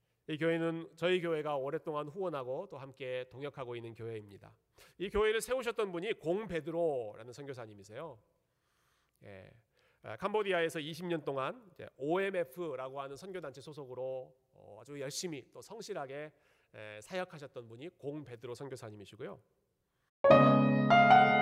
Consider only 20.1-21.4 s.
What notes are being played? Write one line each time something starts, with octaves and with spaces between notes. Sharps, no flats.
C#5
C#3 G#3 B3 D#5
F5
F#5